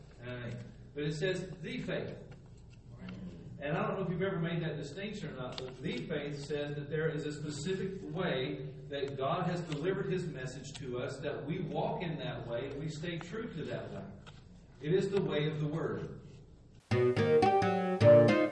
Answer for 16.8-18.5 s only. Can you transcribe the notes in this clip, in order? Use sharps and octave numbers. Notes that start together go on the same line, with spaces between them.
B2
D#3 A#3
F#4 G4
F#3
A#2 D3
D#4 F4 C5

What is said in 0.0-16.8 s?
Uh, but it says the faith. And I don't know if you've ever made that distinction or not, but the faith says that there is a specific way that God has delivered His message to us, that we walk in that way and we stay true to that way. It is the way of the Word.